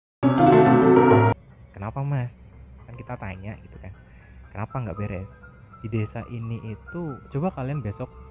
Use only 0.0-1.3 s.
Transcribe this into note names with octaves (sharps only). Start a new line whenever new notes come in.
C3 C#4
D#3 F4
F#4
A3 A4
C3 F#4
F#3 A4
C2 A#4
A2 A#4